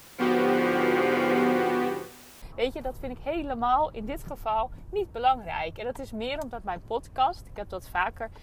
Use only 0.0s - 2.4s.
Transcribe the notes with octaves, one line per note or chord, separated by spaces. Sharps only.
G#2 D3 F3 B3 F#4 G4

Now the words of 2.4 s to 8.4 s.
Weet je, dat vind ik helemaal in dit geval niet belangrijk. En dat is meer omdat mijn podcast, ik heb dat vaker